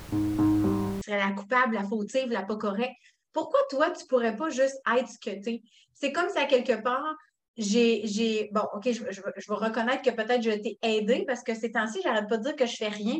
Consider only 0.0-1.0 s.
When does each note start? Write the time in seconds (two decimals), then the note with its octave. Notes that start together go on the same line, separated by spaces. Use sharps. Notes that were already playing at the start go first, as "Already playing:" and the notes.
0.12 G#2
0.38 G#2
0.64 G3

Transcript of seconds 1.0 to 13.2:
serais la coupable, la fautive, la pas correcte? Pourquoi toi, tu ne pourrais pas juste être ce que tu es? C'est comme ça, quelque part, j'ai, bon, OK, je, je, vais reconnaître que peut-être j'ai été aidée parce que ces temps-ci, j'arrête pas de dire que je fais rien,